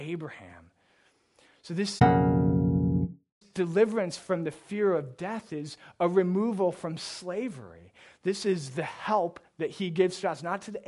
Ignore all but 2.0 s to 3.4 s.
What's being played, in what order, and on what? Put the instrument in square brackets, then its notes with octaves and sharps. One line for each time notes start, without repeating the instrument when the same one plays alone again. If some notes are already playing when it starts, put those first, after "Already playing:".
[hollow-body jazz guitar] B1 F2 C#3 A#3 F#5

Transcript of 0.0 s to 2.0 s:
Abraham. So, this